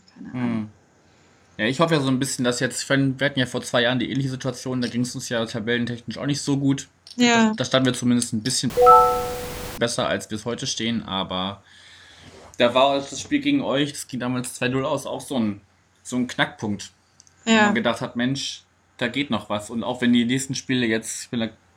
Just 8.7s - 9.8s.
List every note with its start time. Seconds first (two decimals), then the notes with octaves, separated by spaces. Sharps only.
8.77 B4
8.82 F#5
8.87 E6
8.91 A5